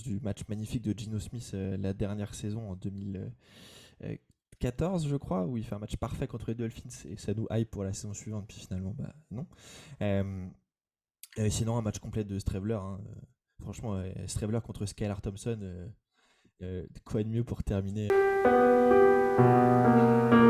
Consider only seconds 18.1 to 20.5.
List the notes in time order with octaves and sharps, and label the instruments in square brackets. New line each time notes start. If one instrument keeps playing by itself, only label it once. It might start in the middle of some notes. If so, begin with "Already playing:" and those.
Already playing: [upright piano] G4
B3
G4
B2
A#3
A#3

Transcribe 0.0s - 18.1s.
du match magnifique de Gino Smith euh, la dernière saison en 2014, je crois, où il fait un match parfait contre les Dolphins et ça nous hype pour la saison suivante. Puis finalement, bah non. Euh, euh, sinon, un match complet de Stravler. hein. Euh, Franchement, euh, Stravler contre Skylar Thompson. euh, euh, quoi de mieux pour terminer